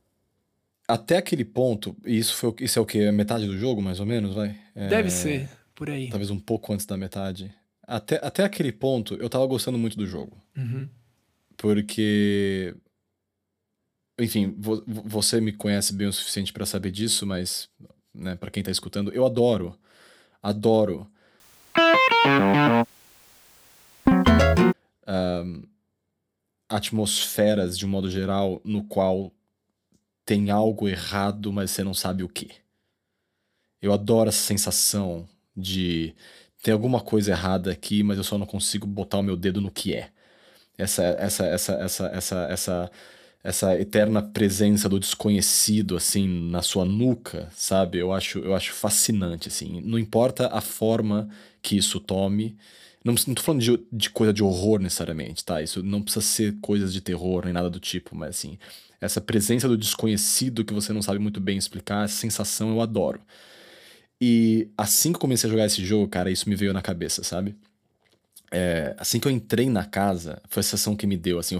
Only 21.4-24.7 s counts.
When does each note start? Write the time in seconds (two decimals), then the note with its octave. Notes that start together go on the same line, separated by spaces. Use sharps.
21.77 E4
21.94 C5
22.11 A#4
22.25 C#3
22.39 G2
22.54 D3
22.67 A#2
24.07 F#3 C4
24.26 E2 A3 B3 C6
24.39 C#5 E5 F5
24.57 F3 F#3 A#3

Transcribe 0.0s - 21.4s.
até aquele ponto, e isso, foi, isso é o que? Metade do jogo, mais ou menos, vai? É, Deve ser, por aí. Talvez um pouco antes da metade. Até, até aquele ponto, eu tava gostando muito do jogo. Uhum. Porque. Enfim, vo, você me conhece bem o suficiente para saber disso, mas, né, para quem tá escutando, eu adoro, adoro